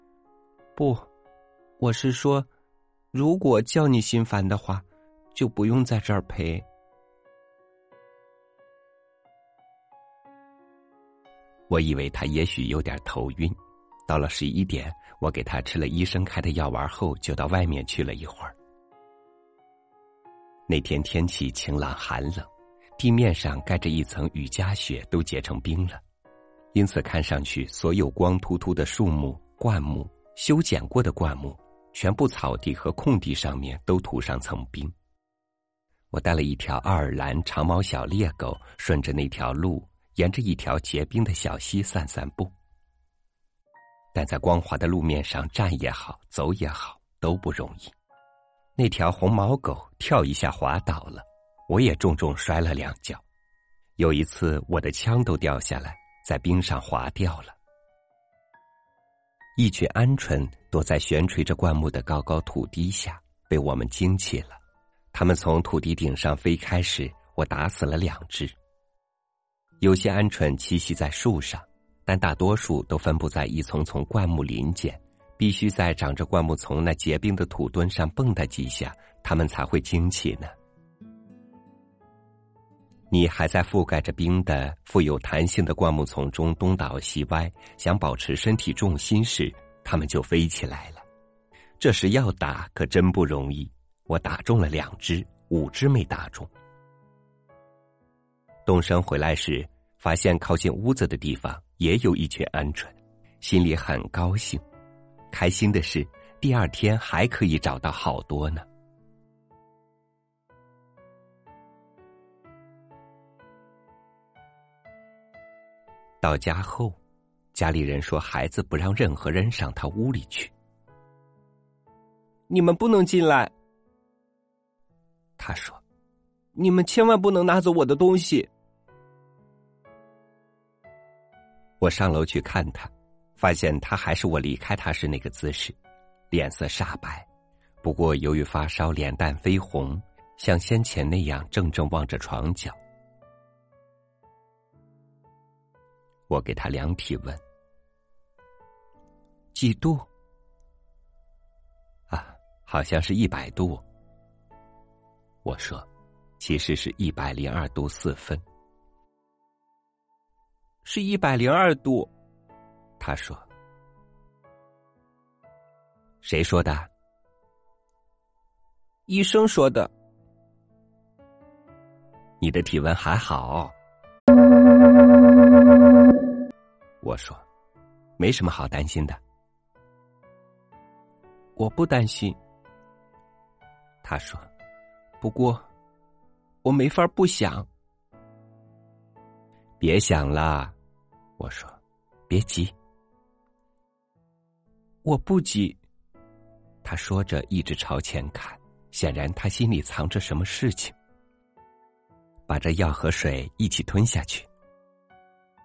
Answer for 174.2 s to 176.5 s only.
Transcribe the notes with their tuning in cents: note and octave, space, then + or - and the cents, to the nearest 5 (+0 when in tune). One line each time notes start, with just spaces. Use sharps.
B3 +0 D5 -40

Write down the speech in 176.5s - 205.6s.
我说。没什么好担心的，我不担心。他说：“不过，我没法不想。”别想了，我说：“别急。”我不急。他说着，一直朝前看，显然他心里藏着什么事情。把这药和水一起吞下去。